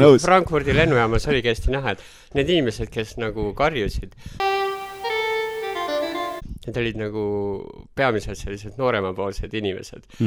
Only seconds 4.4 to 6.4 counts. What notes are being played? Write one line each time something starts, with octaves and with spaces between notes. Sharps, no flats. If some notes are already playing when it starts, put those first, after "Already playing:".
Already playing: G4
A#4
A4
G4
F4
D4
E4
F4